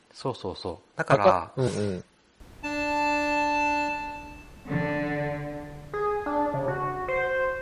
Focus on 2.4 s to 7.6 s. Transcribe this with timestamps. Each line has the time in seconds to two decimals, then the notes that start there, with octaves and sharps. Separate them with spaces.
2.63 D4 A5
4.68 D3
5.94 G#4
6.26 D4
6.54 C#3
6.68 F#4
7.08 C5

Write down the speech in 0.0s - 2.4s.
そうそうそう。だから、うんうん。